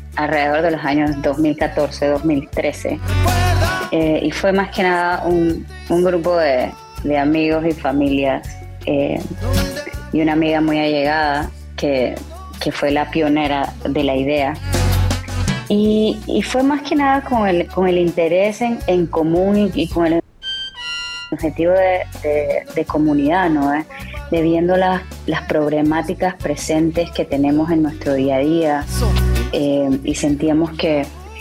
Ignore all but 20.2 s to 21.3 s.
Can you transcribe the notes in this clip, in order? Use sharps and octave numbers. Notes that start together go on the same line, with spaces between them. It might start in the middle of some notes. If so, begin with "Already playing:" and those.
G6
B5 F6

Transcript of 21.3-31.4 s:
objetivo de, comunidad, ¿no? Eh, de viendo las, las problemáticas presentes que tenemos en nuestro día a día. y sentíamos que,